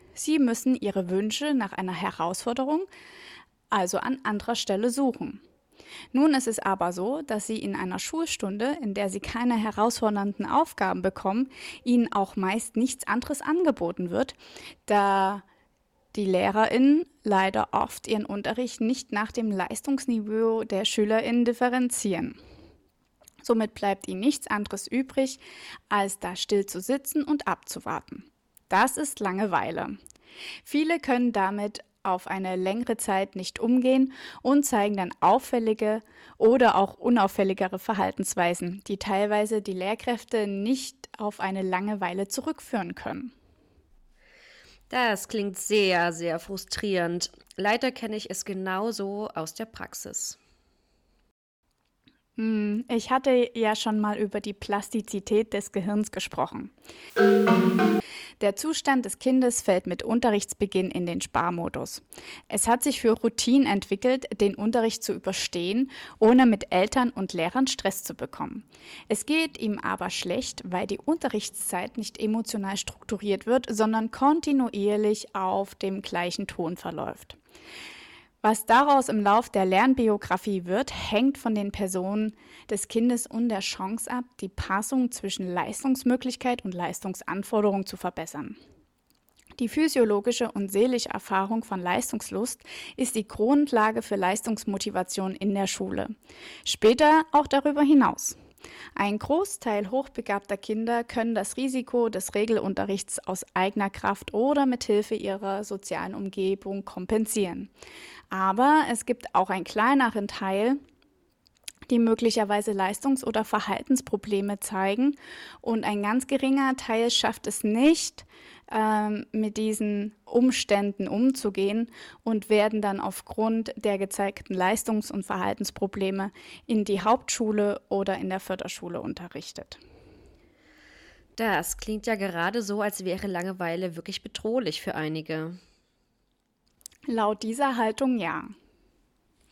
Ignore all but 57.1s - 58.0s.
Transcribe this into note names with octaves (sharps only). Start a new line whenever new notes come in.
G#3 G4 A4 A#4
F3 F#3 A3 A#3 F#4 A#5
G#3 E4 F#4 G#4 A4 F#5